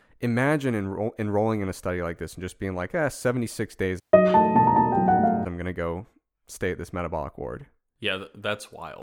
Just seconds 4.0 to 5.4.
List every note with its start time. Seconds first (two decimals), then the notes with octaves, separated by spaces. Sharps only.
4.13 F#3 D#5
4.34 A3 A5
4.55 B2 A5
4.67 A#5
4.76 B2 A5
4.92 F#3 G5
5.08 F#5
5.18 A3
5.23 F5